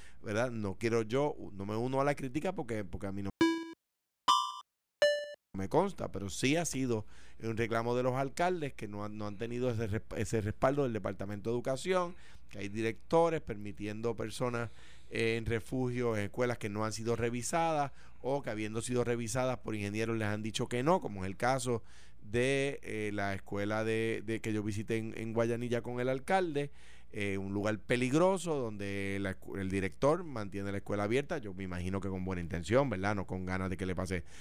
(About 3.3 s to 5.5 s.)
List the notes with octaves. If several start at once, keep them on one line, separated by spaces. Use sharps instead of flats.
E4
B5 C6 D6
D5